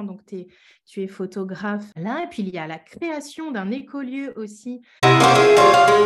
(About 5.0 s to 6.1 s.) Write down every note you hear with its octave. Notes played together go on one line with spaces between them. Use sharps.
C3 E4 D#5 F#5
A#3 C#4 C5
F3 G#4 E5
G3 F4 F#4 C#5
F5
G#3